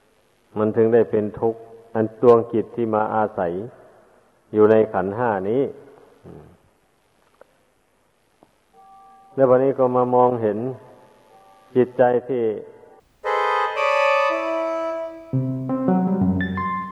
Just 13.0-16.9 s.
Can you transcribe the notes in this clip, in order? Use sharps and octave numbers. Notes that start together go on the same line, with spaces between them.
G#4 A4 B4 C5 D#5
C#5 D5 A5 B5 D6 D#6
E4
C3
C4
F#3
G3
F#2
A6
C6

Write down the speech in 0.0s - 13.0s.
มันถึงได้เป็นทุกข์อันดวงจิตที่มาอาศัยอยู่ในขันห้านี้แล้ววันนี้ก็มามองเห็นจิตใจที่